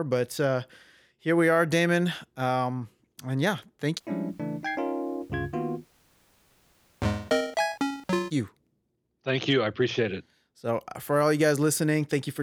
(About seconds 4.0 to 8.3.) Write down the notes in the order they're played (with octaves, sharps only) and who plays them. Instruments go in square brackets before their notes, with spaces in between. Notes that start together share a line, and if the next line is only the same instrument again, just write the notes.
[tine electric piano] F3 G3 G#3 C#4 D4 E4
C#3 E3 A3 D4
D#4 G5 G#6 C7
C#4 D#4 F4 A#4
D2 G2 C#3 F4 G#6
D#3 A#3 B3 F4 F#4
[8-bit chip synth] E2 G#2 G#3
C4 A#4 D#5
E5 G#5 G#6
C#4
F#3 F4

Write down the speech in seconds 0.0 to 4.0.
but uh, here we are, Damon. Um, and yeah, thank